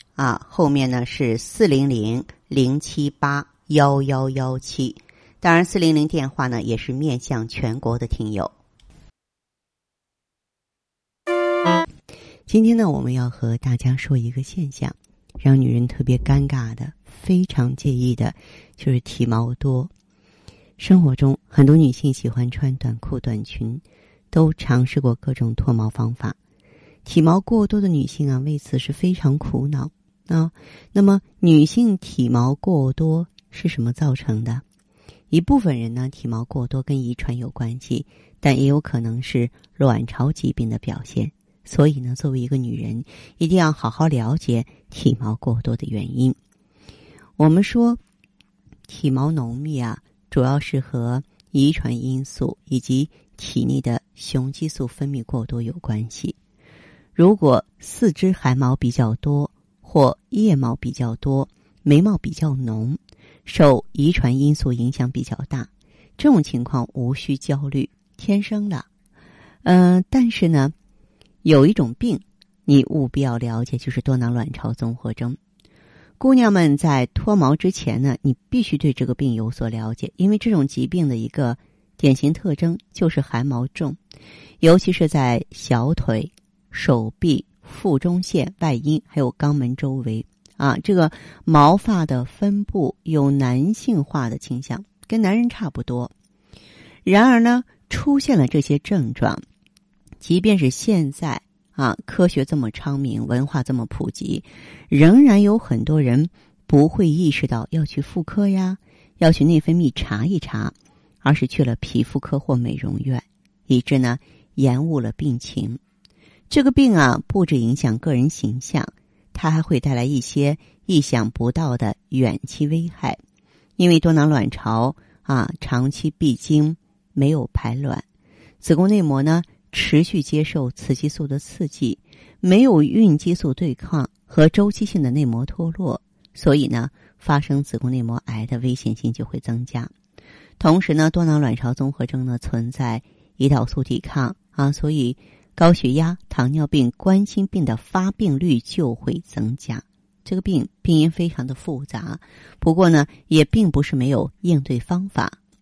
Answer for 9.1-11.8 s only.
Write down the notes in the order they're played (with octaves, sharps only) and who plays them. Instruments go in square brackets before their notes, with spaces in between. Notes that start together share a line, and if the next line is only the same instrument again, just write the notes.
[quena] F4 [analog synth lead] D5
[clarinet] F3 [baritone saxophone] E4